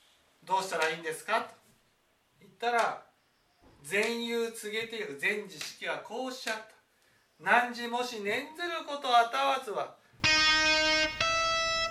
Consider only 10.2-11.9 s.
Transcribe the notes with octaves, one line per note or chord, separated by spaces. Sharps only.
D#4 D#5
E5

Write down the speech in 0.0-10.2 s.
どうしたらいいんですか？と言ったら善友告げている善知識はこうおっしゃった。何時もし念ずることあたわずは